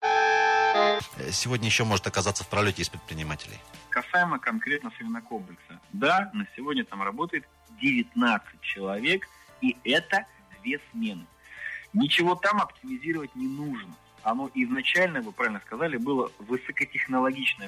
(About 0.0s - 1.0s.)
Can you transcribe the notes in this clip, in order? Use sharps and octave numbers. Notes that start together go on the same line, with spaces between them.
A4 G5 G#5
G#3 F4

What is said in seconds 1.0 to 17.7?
э, сегодня еще может оказаться в пролете из предпринимателей. касаемо конкретно свинокомплекса. Да, на сегодня там работает 19 человек, и это две смены. Ничего там оптимизировать не нужно. Оно изначально, вы правильно сказали, было высокотехнологичное